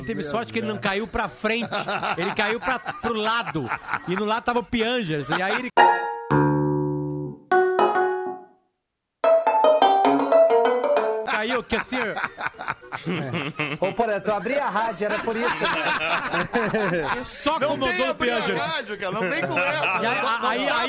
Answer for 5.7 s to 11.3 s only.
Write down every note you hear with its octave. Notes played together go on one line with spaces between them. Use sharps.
A#4 G#5 A#5
D2
F#4
G#4
F#4
E5
A5
D#5
G4
C#3
C#4
E5
A#3
B3
D5
A3